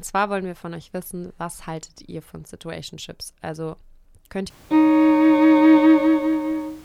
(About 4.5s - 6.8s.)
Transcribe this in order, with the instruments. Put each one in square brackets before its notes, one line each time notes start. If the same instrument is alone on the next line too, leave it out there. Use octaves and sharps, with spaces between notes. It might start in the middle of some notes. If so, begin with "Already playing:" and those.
[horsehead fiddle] D#4 C#5